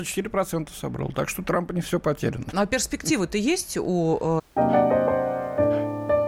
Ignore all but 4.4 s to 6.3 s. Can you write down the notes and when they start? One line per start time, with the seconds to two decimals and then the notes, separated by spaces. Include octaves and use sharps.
4.56 C3 F#3 A#3 D4 D#5 G5
4.73 D5 F#5
4.90 C5 D#5
5.08 C5
5.58 A2 A3 D4 D5
6.09 D5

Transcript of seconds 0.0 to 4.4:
4% собрал. Так что Трампа не все потеряно. Ну, а перспективы-то есть у